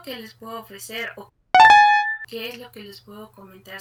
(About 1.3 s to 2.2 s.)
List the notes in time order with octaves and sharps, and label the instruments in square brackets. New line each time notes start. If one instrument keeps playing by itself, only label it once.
[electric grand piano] F#5
A5
A6
G#5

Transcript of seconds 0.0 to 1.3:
qué les puedo ofrecer o